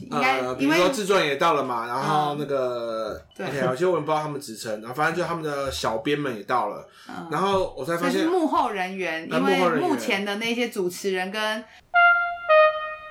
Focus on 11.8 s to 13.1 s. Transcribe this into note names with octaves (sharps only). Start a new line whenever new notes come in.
F5
D#5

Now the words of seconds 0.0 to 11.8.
应该，比如说制作人也到了嘛，然后那个对，有些我也不知道他们职称，然后反正就他们的小编们也到了，然后我才发现幕后人员，因为目前的那些主持人跟